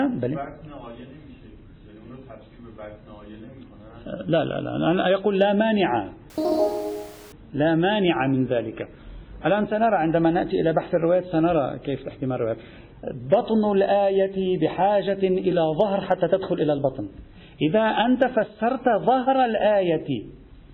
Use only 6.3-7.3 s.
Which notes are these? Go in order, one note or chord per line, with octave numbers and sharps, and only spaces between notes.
D#4
F4
D#4
G#4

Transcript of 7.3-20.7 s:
لا مانع من ذلك. الآن سنرى عندما نأتي إلى بحث الروايات سنرى كيف احتمال الروايات. بطن الآية بحاجة إلى ظهر حتى تدخل إلى البطن. إذا أنت فسرت ظهر الآية